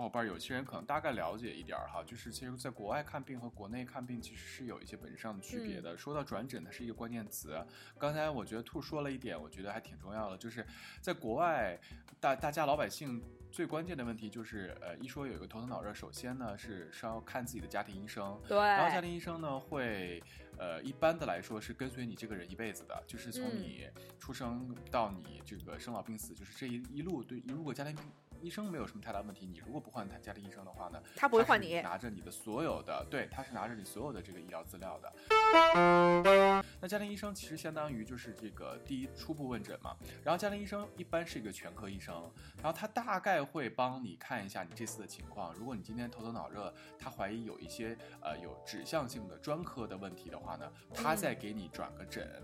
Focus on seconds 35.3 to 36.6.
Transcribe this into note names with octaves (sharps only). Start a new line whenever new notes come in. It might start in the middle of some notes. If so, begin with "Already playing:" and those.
A4
E4
F3
G3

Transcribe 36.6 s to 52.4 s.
那家庭医生其实相当于就是这个第一初步问诊嘛，然后家庭医生一般是一个全科医生，然后他大概会帮你看一下你这次的情况。如果你今天头疼脑热，他怀疑有一些呃有指向性的专科的问题的话呢，他再给你转个诊。